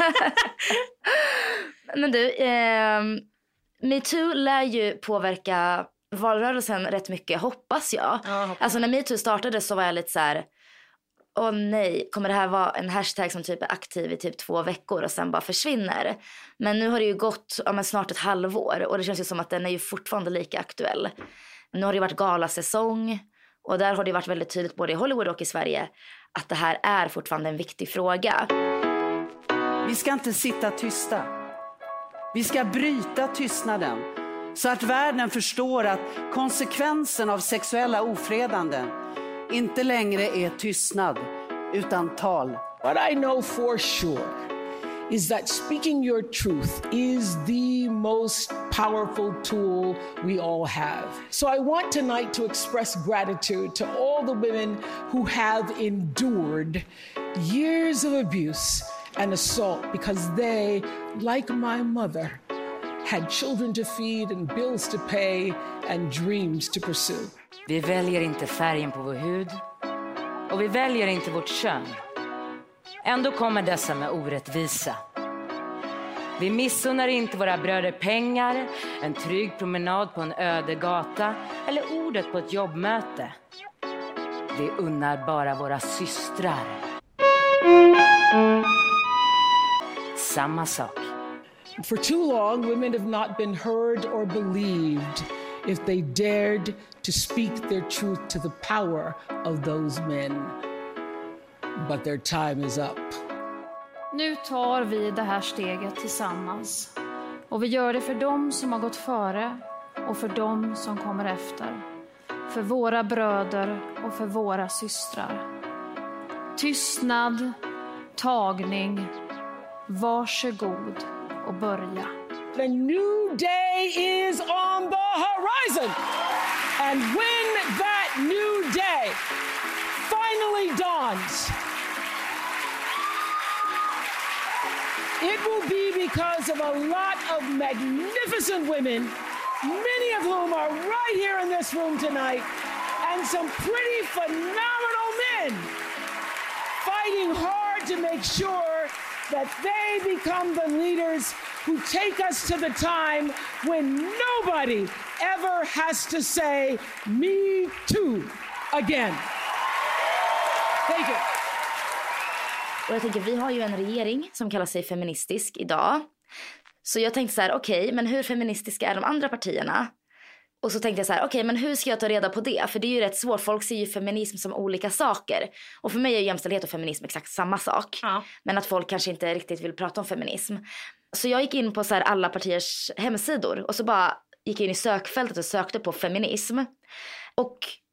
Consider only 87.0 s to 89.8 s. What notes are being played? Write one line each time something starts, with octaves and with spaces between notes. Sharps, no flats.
C#5
F4
G#5
A3
D#6
B5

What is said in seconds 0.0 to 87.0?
Men du, eh, metoo lär ju påverka valrörelsen rätt mycket, hoppas jag. Ja, hoppas. Alltså när metoo startade så var jag lite så här, åh nej, kommer det här vara en hashtag som typ är aktiv i typ två veckor och sen bara försvinner? Men nu har det ju gått ja, snart ett halvår och det känns ju som att den är ju fortfarande lika aktuell. Nu har det ju varit galasäsong och där har det varit väldigt tydligt både i Hollywood och i Sverige att det här är fortfarande en viktig fråga. Vi ska inte sitta tysta. Vi ska bryta tystnaden så att världen förstår att konsekvensen av sexuella ofredanden inte längre är tystnad utan tal. What I know for sure is that speaking your truth is the most powerful tool we all have. So I want tonight to express gratitude to all the women who have endured years of abuse and assault because they, like my mother, had children to feed and bills to pay and dreams to pursue. Vi väljer inte färgen på vår hud och vi väljer inte vårt kön. Ändå kommer dessa med orättvisa. Vi missunnar inte våra bröder pengar, en trygg promenad på en öde gata eller ordet på ett jobbmöte. Vi unnar bara våra systrar